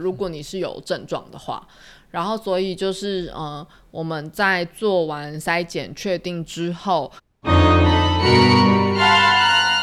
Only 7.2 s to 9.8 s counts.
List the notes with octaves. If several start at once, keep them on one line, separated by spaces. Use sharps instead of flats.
F2 D3 D#4 C#5 D#5
A4 B5
G2 B2 F#4 A#4 B5 C#7
G3
F5 F#5 A5 B5 C6 F6
A#5 F6 F#6